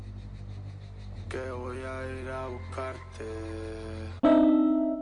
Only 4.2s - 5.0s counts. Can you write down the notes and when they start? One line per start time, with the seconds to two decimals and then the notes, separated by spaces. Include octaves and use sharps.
4.23 C4 D4 D#4 E5